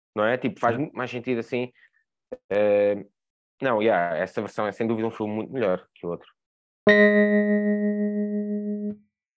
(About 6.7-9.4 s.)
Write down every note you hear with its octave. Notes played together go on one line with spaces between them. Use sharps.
G#3 A#6 B6